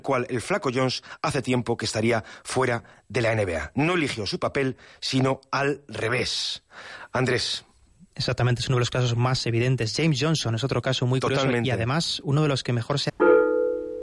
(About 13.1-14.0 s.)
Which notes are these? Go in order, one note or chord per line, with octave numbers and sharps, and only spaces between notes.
D#4 F4 A4 B4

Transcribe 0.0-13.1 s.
cual el flaco Jones hace tiempo que estaría fuera de la NBA. No eligió su papel, sino al revés. Andrés. Exactamente, es uno de los casos más evidentes. James Johnson es otro caso muy curioso y además uno de los que mejor se